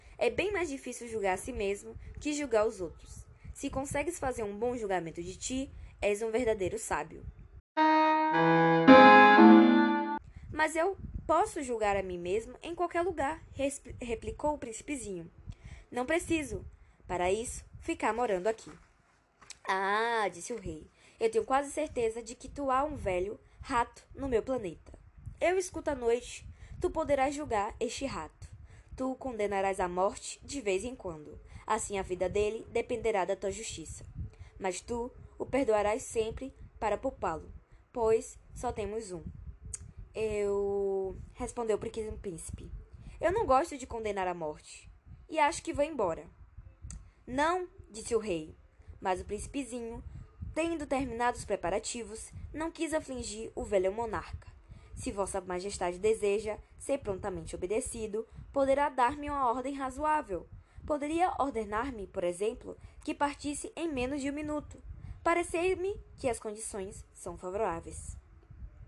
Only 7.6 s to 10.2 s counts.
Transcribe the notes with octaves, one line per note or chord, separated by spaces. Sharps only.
D#4
E3
G#3 C4
A3 B3 D4 E4